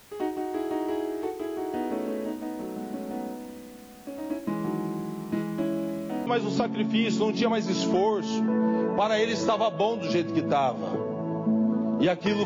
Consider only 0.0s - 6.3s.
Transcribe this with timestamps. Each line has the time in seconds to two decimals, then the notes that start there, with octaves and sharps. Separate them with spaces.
0.11 G#4
0.20 D#4 F#4
0.37 D#4 F#4
0.54 E4 G#4
0.71 D#4 F#4
0.88 E4 G#4
1.23 F#4 A4
1.40 E4 G#4
1.57 D#4 F#4
1.74 B3 D#4
1.91 A3 C#4
2.08 A3 C#4
2.25 B3 D#4
2.41 B3 D#4
2.59 F#3 A3
2.76 G#3 B3
2.93 A3 C#4
3.10 B3 D#4
4.07 C#4
4.18 D#4
4.30 C#4 E4
4.47 E3 G#3
4.64 D#3 F#3
5.32 E3 G#3
5.58 C#4 E4
6.09 B3 D#4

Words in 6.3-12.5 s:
mais o sacrifício, não tinha mais esforço. Para eles estava bom do jeito que estava. E aquilo